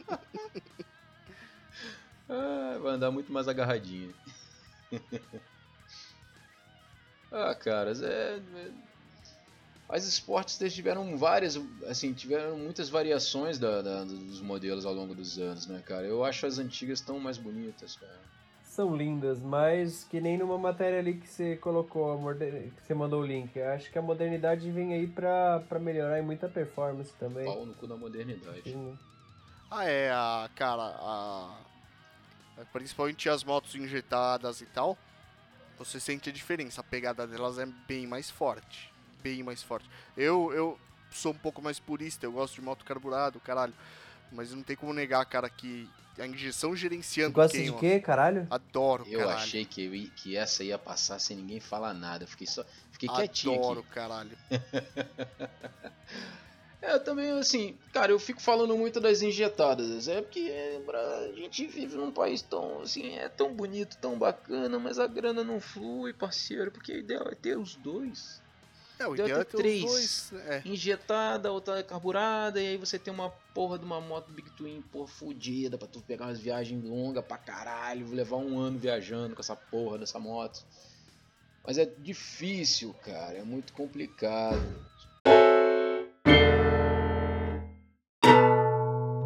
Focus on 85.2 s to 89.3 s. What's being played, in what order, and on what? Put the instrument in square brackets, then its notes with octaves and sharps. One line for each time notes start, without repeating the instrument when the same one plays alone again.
[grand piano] C4 F#4 A4 C#5 E5 G#5
E1 D3 D4 C7 C#7 G7
[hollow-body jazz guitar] B2 B3 A4 A#5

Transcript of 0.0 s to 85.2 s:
ah, vai andar muito mais agarradinho. ah, caras, é. é- As esportes tiveram várias, assim, tiveram muitas variações da- da- dos modelos ao longo dos anos, né, cara? Eu acho as antigas tão mais bonitas, cara. São lindas, mas que nem numa matéria ali que você colocou, a moder- que você mandou o link. Eu acho que a modernidade vem aí pra, pra melhorar em muita performance também. Pau no cu da modernidade. Sim. Ah, é, a, cara, a, a- principalmente as motos injetadas e tal, você sente a diferença, a pegada delas é bem mais forte, bem mais forte. Eu, eu sou um pouco mais purista, eu gosto de moto carburado, caralho, mas não tem como negar, cara, que a injeção Tu gerenciando gosta de queima. quê, caralho? Adoro, Eu caralho. achei que, eu que essa ia passar sem ninguém falar nada. Eu Fiquei só. Fiquei quietinho Adoro, caralho. É, também assim, cara, eu fico falando muito das injetadas. É porque é, pra- a gente vive num país tão, assim, é tão bonito, tão bacana, mas a grana não flui, parceiro. Porque o ideal é ter os dois. É, o ideal é três. dois. É. Injetada, outra carburada, e aí você tem uma porra de uma moto Big Twin, porra, fodida, pra tu pegar umas viagens longas pra caralho, levar um ano viajando com essa porra dessa moto. Mas é difícil, cara, é muito complicado.